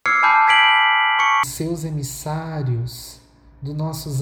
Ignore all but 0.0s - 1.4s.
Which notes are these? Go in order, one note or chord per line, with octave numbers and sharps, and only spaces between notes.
D6 E6 F6 G#6 C7 C#7
G#5 A5 B5 D6 G6
G#6 B6 D7 F#7
C#6 C#7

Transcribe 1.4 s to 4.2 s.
seus emissários, dos nossos